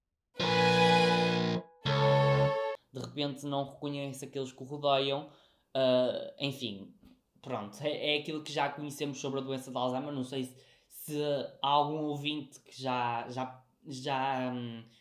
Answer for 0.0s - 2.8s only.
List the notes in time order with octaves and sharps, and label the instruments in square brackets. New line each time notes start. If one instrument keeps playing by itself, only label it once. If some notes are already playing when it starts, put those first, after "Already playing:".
[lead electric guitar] F3 A#4 [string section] B4 G#5
[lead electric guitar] C#2 [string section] A4 C#5